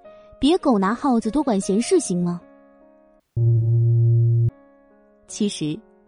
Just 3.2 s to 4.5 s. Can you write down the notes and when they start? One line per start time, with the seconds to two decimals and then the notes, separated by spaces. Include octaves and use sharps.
3.37 A#2
3.57 A2
3.63 A#2